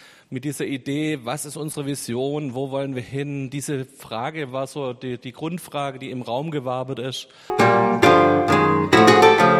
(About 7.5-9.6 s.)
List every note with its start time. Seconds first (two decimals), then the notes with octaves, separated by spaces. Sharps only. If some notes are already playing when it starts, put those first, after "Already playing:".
Already playing: F#4 G#4
7.59 B1 A#2 G3 A#3
8.02 G2 D3 F3 F4 G4
8.48 F#2 D#3 G#3
8.92 A2 F3 A3 E4 F#4
9.07 F#4 G#4
9.22 G4 A4
9.38 C#3 F3 A3